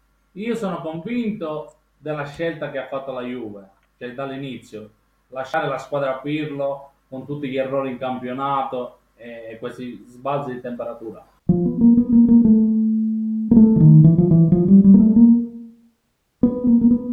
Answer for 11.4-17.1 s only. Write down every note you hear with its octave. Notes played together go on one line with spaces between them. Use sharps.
F3
B3
A#3
B3
A#3
A#3
A3
A#3
A3
E3
D#3
E3
F3
E3
F3
G3
G3
A#3
A3
A#3
B3
A#3
A#3
B3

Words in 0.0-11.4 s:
io sono convinto della scelta che ha fatto la Juve, cioè dall'inizio, lasciare la squadra a Pirlo, con tutti gli errori in campionato e questi sbalzi di temperatura.